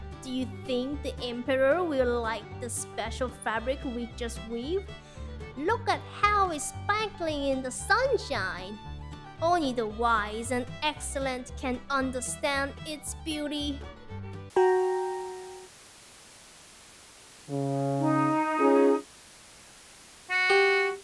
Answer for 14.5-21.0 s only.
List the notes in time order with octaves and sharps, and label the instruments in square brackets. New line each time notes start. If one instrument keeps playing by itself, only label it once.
[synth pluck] F#4 G5 A#5
[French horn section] C#3
[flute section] D#4
[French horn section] C#4 F4 G#4
[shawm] F#4
[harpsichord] G4